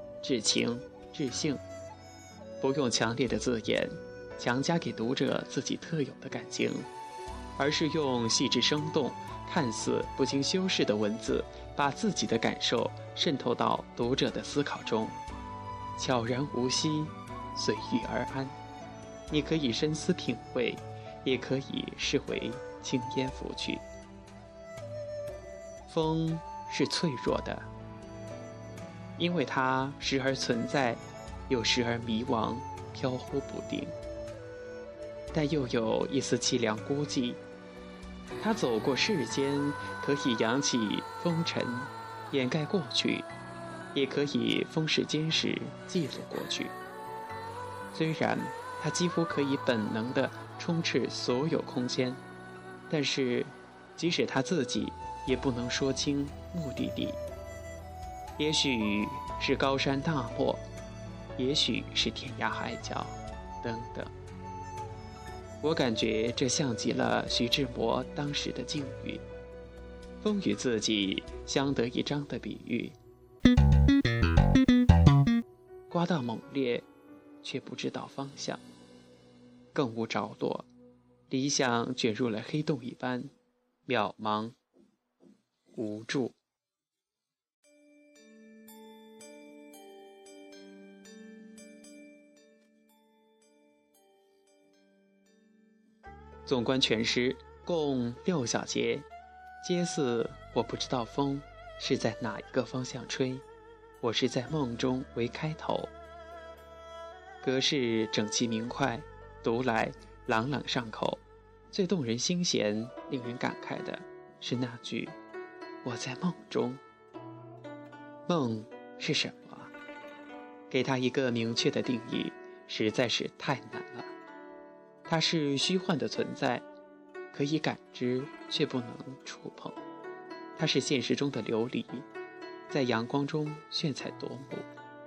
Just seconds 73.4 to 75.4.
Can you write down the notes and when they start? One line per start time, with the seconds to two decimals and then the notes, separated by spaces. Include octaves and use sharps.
73.45 B3
73.57 C#2
73.72 C#2
73.88 C#4
74.05 A#2
74.22 E2
74.37 F#1
74.55 C4
74.68 B3
74.89 E2
75.06 C#3
75.27 A#3